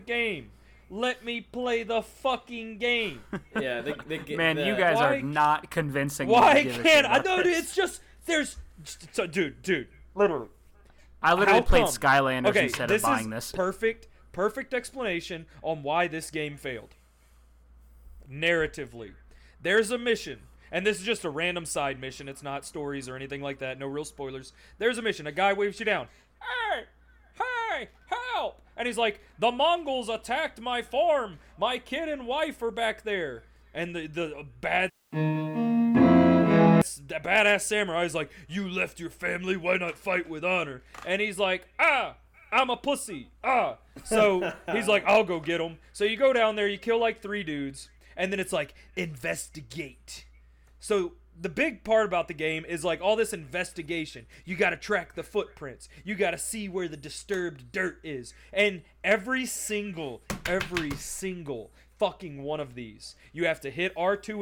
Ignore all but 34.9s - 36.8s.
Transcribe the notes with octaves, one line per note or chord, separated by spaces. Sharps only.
D#3
A#3
F2 E4
E3 G#3